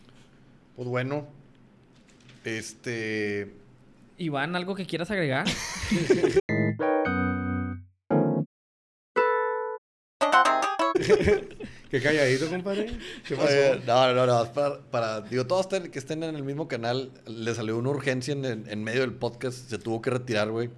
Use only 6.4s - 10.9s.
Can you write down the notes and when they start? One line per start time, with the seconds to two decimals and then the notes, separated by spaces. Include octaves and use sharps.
6.49 A2 D#3 G#3 A6 B6 C7
6.79 D#4 A#4 B4 C#5 D#5 G5
7.05 F#2 B3 D#6 F#6 G6 C#7
8.10 D3 D#3 F3 A3 B3 C#4
9.16 A4 B4
10.21 C#4 D4 D#5
10.32 F3 C4 F#5 C6
10.45 C3 D#3 C4 G#4
10.62 G4 G#4
10.79 E4 C#5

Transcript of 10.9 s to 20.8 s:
Qué calladito, compadre. ¿Qué pasó? no, no, no. Para, para, digo, todos que estén en el mismo canal, le salió una urgencia en, en medio del podcast. Se tuvo que retirar, güey.